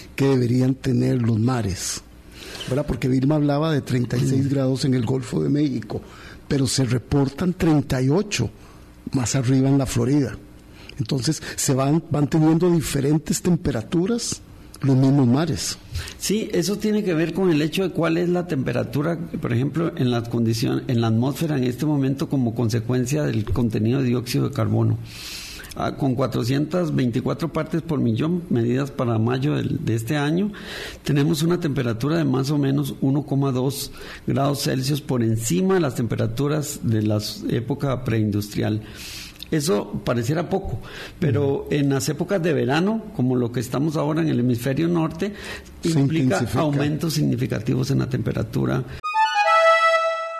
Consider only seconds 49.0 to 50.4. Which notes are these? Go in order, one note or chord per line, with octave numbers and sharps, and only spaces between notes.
D#6
A5
F#6
G#5
E5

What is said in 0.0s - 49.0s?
que deberían tener los mares? ¿Verdad? Porque Vilma hablaba de 36 grados en el Golfo de México, pero se reportan 38 más arriba en la Florida. Entonces se van, van teniendo diferentes temperaturas los mismos mares. Sí, eso tiene que ver con el hecho de cuál es la temperatura, por ejemplo, en la condición, en la atmósfera en este momento como consecuencia del contenido de dióxido de carbono. Ah, con 424 partes por millón medidas para mayo de este año, tenemos una temperatura de más o menos 1,2 grados Celsius por encima de las temperaturas de la época preindustrial. Eso pareciera poco, pero en las épocas de verano, como lo que estamos ahora en el hemisferio norte, implica aumentos significativos en la temperatura